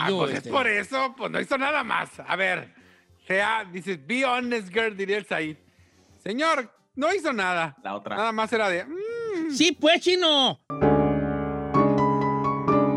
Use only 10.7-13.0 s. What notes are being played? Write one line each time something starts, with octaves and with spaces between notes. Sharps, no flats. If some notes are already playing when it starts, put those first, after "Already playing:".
Already playing: D3 C#4 D6
D2 D3 G#3 C#4
C#3 G#3 D4 C#6
B5
B5
C#6
C#3 G#3 D4 D6